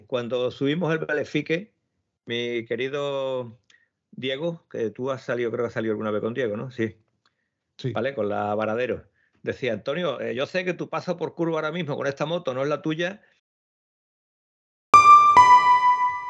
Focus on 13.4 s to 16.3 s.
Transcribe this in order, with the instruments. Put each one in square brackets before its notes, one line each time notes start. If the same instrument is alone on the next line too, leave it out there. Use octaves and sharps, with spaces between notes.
[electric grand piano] D6
B5